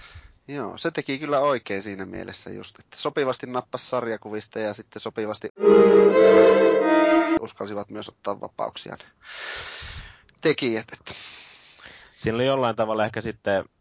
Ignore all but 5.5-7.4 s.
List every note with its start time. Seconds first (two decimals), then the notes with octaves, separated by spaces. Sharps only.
5.61 G3 G#3 E4 G#4 A#4
6.11 D#3 G3 E4 A4 C5 E5
6.81 D#4 E4 F5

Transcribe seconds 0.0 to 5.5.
Joo, se teki kyllä oikein siinä mielessä just, että sopivasti nappas sarjakuvista ja sitten sopivasti